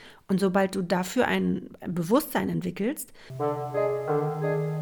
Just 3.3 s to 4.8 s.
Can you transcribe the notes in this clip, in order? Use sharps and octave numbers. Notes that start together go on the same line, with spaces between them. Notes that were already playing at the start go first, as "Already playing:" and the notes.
Already playing: C3
D3
G#3 D4 G#4
D3 D#3
G#3 D4 G#4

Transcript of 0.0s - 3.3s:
Und sobald du dafür ein Bewusstsein entwickelst,